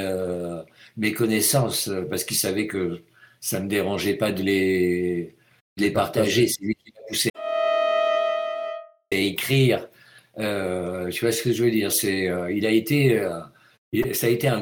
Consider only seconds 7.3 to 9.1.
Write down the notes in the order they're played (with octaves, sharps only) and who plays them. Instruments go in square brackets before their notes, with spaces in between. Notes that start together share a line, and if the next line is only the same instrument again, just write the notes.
[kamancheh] D#5 E5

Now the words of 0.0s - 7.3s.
euh, mes connaissances, parce qu'il savait que ça ne me dérangeait pas de les, les partager. C'est lui qui m'a poussé